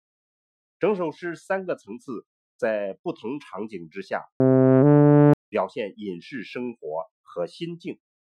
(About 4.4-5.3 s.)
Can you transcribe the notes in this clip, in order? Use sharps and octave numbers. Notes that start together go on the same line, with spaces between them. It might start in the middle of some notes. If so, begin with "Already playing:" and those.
Already playing: C3
D3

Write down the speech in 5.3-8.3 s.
表现隐士生活和心境，